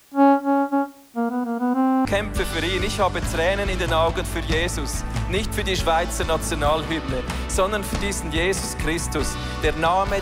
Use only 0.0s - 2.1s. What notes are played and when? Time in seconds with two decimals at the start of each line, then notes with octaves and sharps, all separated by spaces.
0.14 C#4
0.43 C#4
0.72 C#4
1.16 A#3
1.30 B3
1.45 A#3
1.60 B3
1.74 C4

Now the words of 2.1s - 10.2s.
kämpfe für ihn. Ich habe Tränen in den Augen für Jesus. Nicht für die Schweizer Nationalhymne, sondern für diesen Jesus Christus, der Name,